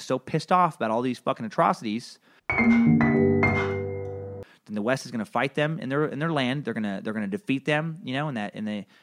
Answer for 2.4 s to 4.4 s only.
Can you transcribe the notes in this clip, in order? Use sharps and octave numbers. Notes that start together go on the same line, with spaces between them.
C#7
A#3 C7
D3
B6
G2
G3 C7